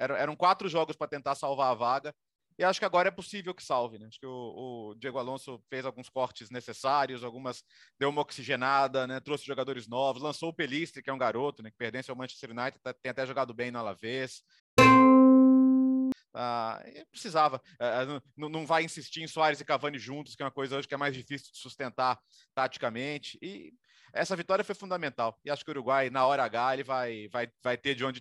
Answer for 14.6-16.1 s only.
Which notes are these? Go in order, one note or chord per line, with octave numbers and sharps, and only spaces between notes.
C4